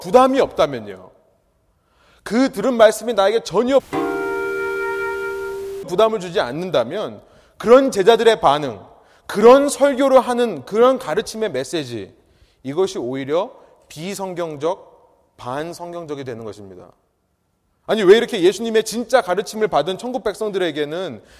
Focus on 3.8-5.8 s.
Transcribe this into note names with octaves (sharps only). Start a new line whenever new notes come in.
D#3 D4 E4 F4 G4 A#4 F5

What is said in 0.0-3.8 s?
부담이 없다면요. 그 들은 말씀이 나에게 전혀